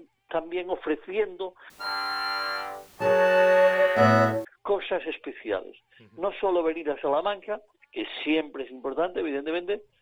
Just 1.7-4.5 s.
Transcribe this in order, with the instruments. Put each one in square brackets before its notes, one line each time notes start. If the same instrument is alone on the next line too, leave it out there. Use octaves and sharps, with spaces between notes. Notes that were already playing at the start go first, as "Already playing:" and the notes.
[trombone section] G2 D3 [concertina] F6
[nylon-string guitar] F#3 G#4 A#4 [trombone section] G#3 A3 F#4 [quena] C#5 [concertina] A5
[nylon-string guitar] A2 [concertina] B3 E5